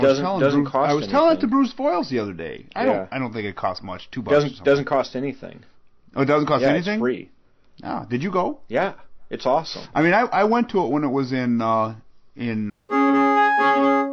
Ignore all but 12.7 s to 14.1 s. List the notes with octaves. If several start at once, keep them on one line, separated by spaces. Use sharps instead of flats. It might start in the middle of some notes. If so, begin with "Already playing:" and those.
C#4 G#4
G#4
G#5
C#4 G#4
G#4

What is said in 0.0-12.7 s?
was Doesn't- telling doesn't Bruce, cost I was telling it to. Bruce Voyles the other day. I Yeah. don't I don't think it costs much, two bucks. or doesn't doesn't cost anything. oh, it doesn't cost yeah, anything. it's free. Ah, did you go? Yeah, it's awesome. I mean, I I went to it when it was in uh in